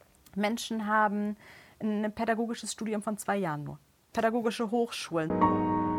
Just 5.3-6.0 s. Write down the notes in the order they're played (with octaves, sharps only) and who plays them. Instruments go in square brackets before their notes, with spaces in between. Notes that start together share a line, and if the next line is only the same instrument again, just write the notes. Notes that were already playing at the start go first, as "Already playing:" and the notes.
Already playing: [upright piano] G#2 F#3 B3 D#4 G#4 [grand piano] A#4
[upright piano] G#2 [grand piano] A#5 C#6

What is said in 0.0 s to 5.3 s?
Menschen haben ein pädagogisches Studium von zwei Jahren nur pädagogische Hochschulen.